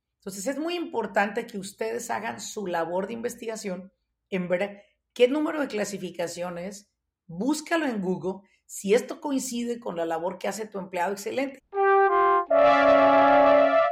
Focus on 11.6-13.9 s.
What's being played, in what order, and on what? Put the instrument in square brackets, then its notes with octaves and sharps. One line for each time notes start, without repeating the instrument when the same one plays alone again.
[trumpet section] G4
F4 G4 C6
[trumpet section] C#4 [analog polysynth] D5 E5 F5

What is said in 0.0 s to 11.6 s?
Entonces es muy importante que ustedes hagan su labor de investigación en ver qué número de clasificaciones, búscalo en Google. Si esto coincide con la labor que hace tu empleado, excelente.